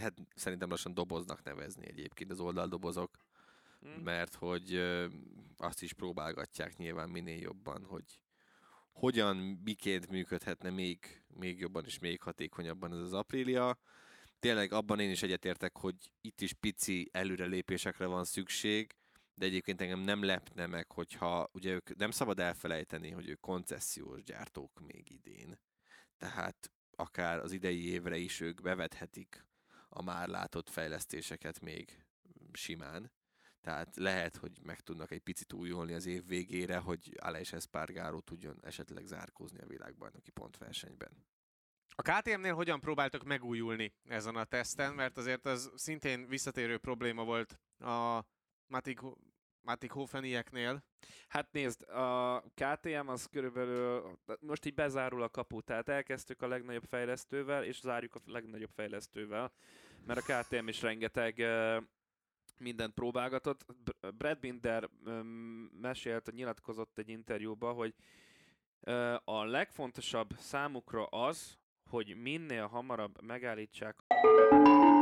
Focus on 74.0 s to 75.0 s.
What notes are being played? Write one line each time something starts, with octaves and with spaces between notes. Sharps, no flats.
F5
A4
C#5
D4
B5
E4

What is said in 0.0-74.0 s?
lehet szerintem lassan doboznak nevezni egyébként az oldaldobozok, Hm? mert hogy azt is próbálgatják nyilván minél jobban, hogy hogyan, miként működhetne még, még jobban és még hatékonyabban ez az Aprilia. Tényleg abban én is egyetértek, hogy itt is pici előrelépésekre van szükség, de egyébként engem nem lepne meg, hogyha ugye ők nem szabad elfelejteni, hogy ők koncesziós gyártók még idén. Tehát akár az idei évre is ők bevethetik a már látott fejlesztéseket még simán. Tehát lehet, hogy meg tudnak egy picit újulni az év végére, hogy Aleix Espargaro tudjon esetleg zárkózni a világbajnoki pontversenyben. A KTM-nél hogyan próbáltak megújulni ezen a teszten, mert azért az szintén visszatérő probléma volt a Matik, Matik Hofenieknél. Hát nézd, a KTM az körülbelül, most így bezárul a kapu, tehát elkezdtük a legnagyobb fejlesztővel, és zárjuk a legnagyobb fejlesztővel, mert a KTM is rengeteg mindent próbálgatott. Br- Brad Binder mesélt, nyilatkozott egy interjúban, hogy a legfontosabb számukra az, hogy minél hamarabb megállítsák